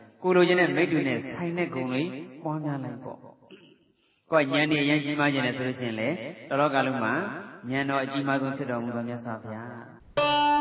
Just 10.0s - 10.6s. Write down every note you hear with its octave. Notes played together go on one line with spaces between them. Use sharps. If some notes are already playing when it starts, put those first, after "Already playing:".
D4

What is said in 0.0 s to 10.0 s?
ကိုလိုချင်တဲ့မိတ္တူနဲ့ဆိုင်တဲ့ဂုဏ်လေးပွားများလိုက်ပေါ့ကိုကဉာဏ်နဲ့ရန်ကြီးမှခြင်းနဲ့ဆိုလို့ရှိရင်လေတော်တော်ကလုံးမှာဉာဏ်တော်အကြီးမားဆုံးဖြစ်တော်မူသောမြတ်စွာဘုရား